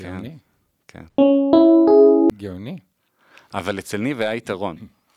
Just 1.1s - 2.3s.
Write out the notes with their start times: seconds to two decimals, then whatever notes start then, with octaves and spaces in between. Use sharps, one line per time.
1.18 C#4
1.53 E4
1.87 G#4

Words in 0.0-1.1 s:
גאוני, כן.